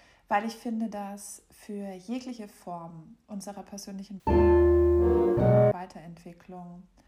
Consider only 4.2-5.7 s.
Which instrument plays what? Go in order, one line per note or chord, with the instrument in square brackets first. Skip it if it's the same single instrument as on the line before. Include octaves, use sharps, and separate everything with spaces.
[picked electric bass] D#2 [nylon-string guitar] F4 D5 A5
[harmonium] G2 F#3 A#3
[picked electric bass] B2 F#3 [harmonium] G#3 [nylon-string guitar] D5 F#5